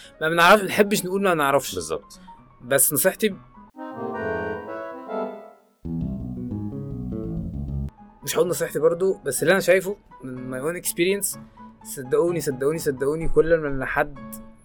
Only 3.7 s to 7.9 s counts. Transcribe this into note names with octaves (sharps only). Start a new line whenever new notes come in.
C4 D#4
A2 C3 A#3
F2 G#2 A3 B4 G5 A#5
E4 B4 C#5 E5
C4
G3 G#3 B3 A4 E5 F5
E2
C2
B1
B2
G#2
C#3
B1
A2
A1
F1
C#2
C#2